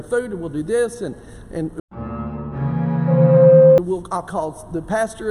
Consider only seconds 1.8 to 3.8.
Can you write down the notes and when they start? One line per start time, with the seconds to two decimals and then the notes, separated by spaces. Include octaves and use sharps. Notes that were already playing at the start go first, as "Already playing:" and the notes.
1.93 D2 A#2
2.51 C#3 E3 A#3
3.09 D#3 C5